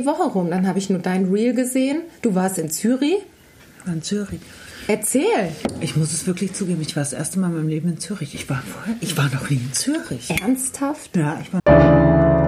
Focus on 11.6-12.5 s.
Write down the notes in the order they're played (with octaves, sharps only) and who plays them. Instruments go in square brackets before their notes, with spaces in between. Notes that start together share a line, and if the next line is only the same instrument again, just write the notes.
[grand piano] D2 C#3 E3 D5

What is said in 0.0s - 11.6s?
Woche rum. Dann habe ich nur dein Reel gesehen. Du warst in Zürich. war in Zürich. Erzähl. Ich muss es wirklich zugeben, ich war das erste Mal in meinem Leben in Zürich. Ich war vorher, ich war noch nie in Zürich. Ernsthaft? Ja, ich war